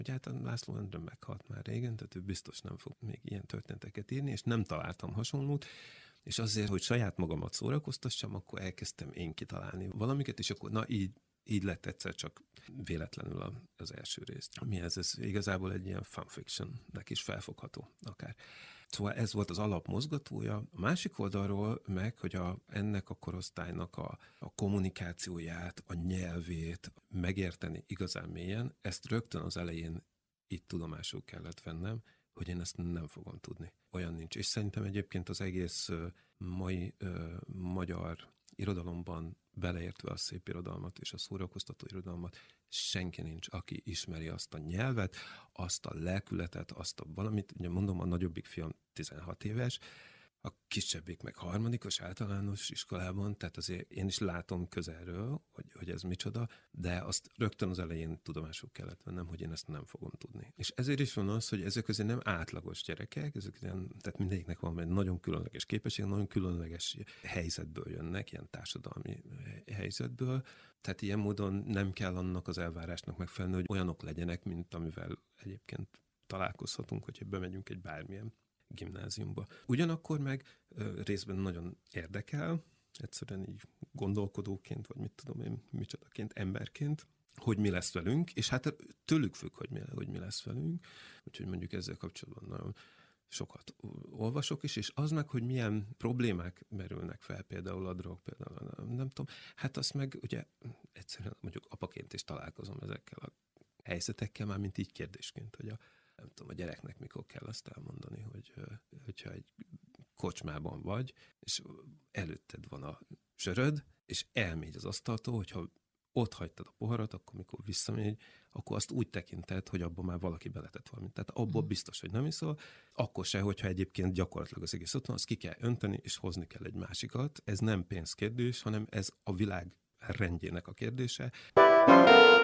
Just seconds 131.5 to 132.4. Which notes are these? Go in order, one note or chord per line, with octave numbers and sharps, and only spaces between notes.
E4 G4 B4 D5
F3 G3 C#4 F4 B4 E5 C6
B3 A4 A#4 F5